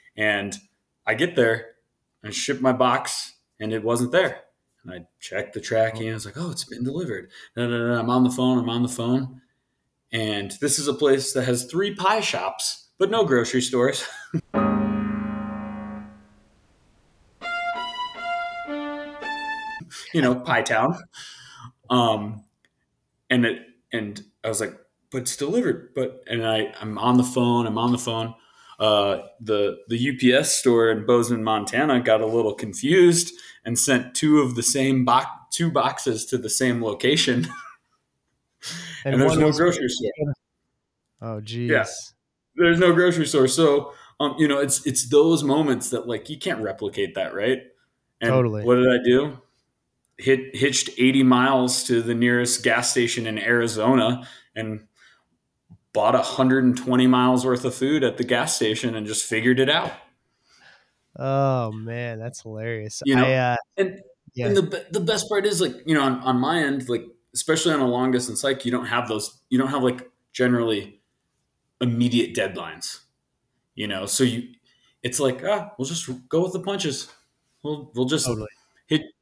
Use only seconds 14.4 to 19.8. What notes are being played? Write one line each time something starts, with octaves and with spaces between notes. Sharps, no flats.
D#2 G#2 C#4 D#6
F5
B5
F5
D4
A5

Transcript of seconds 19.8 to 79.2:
you know, Pie Town. Um, and it, and I was like, but it's delivered. But, and I, I'm on the phone, I'm on the phone. Uh, the the UPS store in Bozeman, Montana, got a little confused and sent two of the same box two boxes to the same location. and, and there's no grocery store. Oh, geez. Yeah, there's no grocery store. So, um, you know, it's it's those moments that like you can't replicate that, right? And totally. What did I do? Hit hitched 80 miles to the nearest gas station in Arizona and bought 120 miles worth of food at the gas station and just figured it out. Oh man, that's hilarious. You know, I, uh, and, yeah. and the the best part is like you know on, on my end, like especially on a long distance hike, you don't have those. You don't have like generally immediate deadlines. You know, so you it's like ah, we'll just go with the punches. We'll we'll just totally. hit